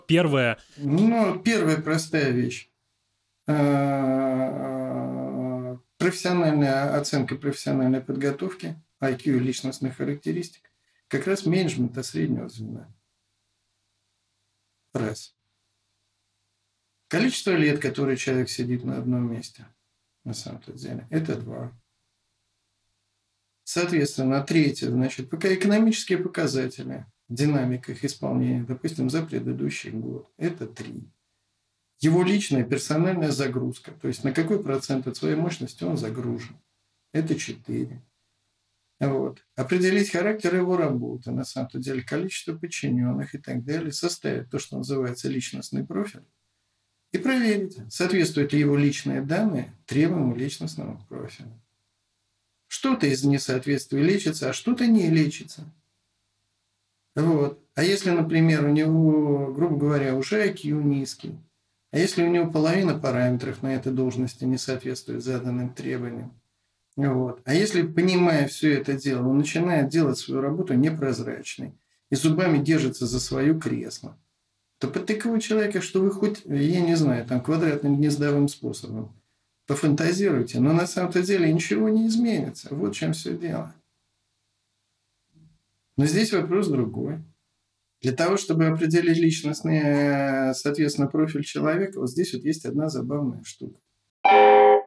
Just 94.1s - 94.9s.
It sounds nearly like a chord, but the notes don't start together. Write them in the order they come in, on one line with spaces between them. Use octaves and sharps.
G5 D5 G#4 C5